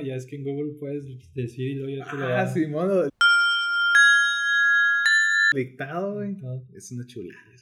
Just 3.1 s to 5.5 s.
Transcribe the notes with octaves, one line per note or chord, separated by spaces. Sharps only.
F6
G#6
A6